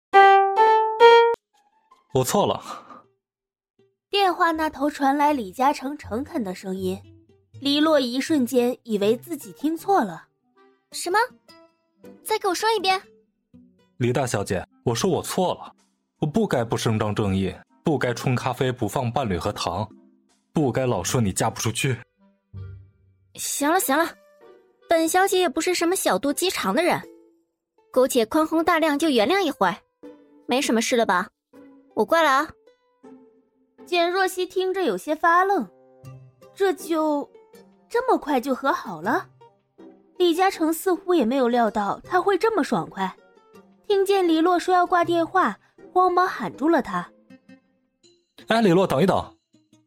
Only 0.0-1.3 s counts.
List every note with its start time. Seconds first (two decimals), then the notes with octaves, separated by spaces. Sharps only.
0.14 G4
0.57 A4
1.01 A#4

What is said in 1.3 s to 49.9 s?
我错了。电话那头传来李嘉诚诚恳的声音。黎洛一瞬间以为自己听错了，什么？再给我说一遍。李大小姐，我说我错了，我不该不伸张正义，不该冲咖啡不放伴侣和糖，不该老说你嫁不出去。行了行了，本小姐也不是什么小肚鸡肠的人，苟且宽宏大量就原谅一回，没什么事了吧？我挂了啊。简若曦听着有些发愣，这就。这么快就和好了，李嘉诚似乎也没有料到他会这么爽快。听见李洛说要挂电话，慌忙喊住了他：“哎，李洛，等一等！